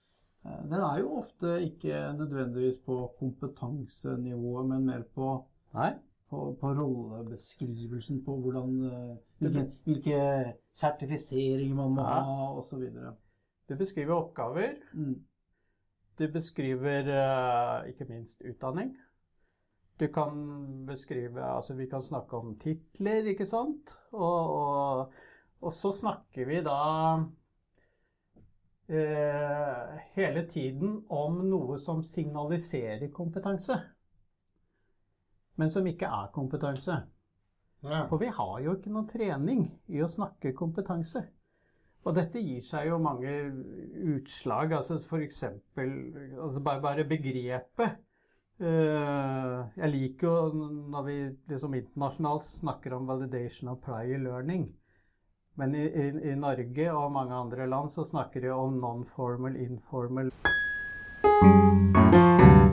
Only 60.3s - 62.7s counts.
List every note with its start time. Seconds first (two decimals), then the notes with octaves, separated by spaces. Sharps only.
60.45 G#6
61.24 G#4
61.42 F#2 G3
61.95 F#2 A2 C#6
62.12 F3 F4
62.39 D2 G2 C3 F#3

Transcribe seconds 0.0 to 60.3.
Eh, Den er jo ofte ikke nødvendigvis på kompetansenivået, men mer på, på, på rollebeskrivelsen, på hvordan, eh, hvilke, hvilke sertifiseringer man må Ja. ha, osv. Du beskriver oppgaver. Mm. Du beskriver eh, ikke minst utdanning. Du kan beskrive Altså, vi kan snakke om titler, ikke sant? Og, og, og så snakker vi da eh, hele tiden om noe som signaliserer kompetanse. Men som ikke er kompetanse. Ja. For vi har jo ikke noen trening i å snakke kompetanse. Og dette gir seg jo mange utslag. altså F.eks. Altså bare, bare begrepet. Eh, jeg liker jo når vi liksom internasjonalt snakker om validation of prior learning. Men i, i, i Norge og mange andre land så snakker de om non-formal, informal